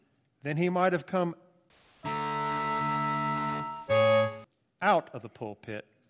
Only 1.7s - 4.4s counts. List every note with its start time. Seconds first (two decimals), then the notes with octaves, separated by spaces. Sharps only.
2.05 D3 A3 E5 A#5
3.90 A2 G#4 C#5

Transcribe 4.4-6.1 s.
out of the pulpit